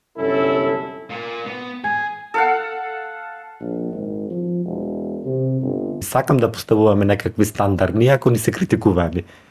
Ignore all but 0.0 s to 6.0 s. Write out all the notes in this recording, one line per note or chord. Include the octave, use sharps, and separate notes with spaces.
G1 C2 F#2 C#4 E4 A4
A#2 A#3
B3
G#4 G#5 G#6
A4 F5 F#5
A#1
G#1
F3
E1
C3
G1